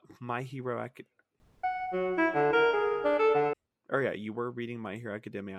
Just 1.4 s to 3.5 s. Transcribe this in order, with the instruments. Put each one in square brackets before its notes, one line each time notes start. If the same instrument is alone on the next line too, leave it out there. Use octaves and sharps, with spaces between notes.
[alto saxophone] F#5
F#3
E4
D3
A#4
G#4
D4
A4
D3